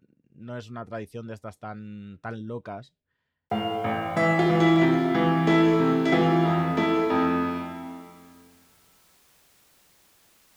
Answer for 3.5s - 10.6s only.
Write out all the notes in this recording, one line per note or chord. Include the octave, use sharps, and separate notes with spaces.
A2 F5
A1
E3 E5
F4
E3
E4
E4
C3 F4
E3
A3 E4
C3
E4
E3 F4
F2
A3 E4
F2